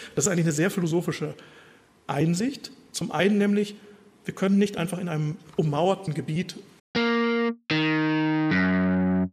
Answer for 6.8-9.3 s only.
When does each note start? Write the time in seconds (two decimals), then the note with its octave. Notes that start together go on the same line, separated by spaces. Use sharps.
6.96 A#3
7.71 D#3
8.51 F#2